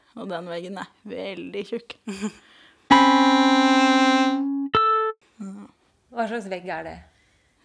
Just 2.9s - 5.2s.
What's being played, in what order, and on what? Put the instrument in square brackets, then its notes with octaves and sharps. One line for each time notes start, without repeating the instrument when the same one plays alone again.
[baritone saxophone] C4 [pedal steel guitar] C#4 B5
[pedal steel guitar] A4 E6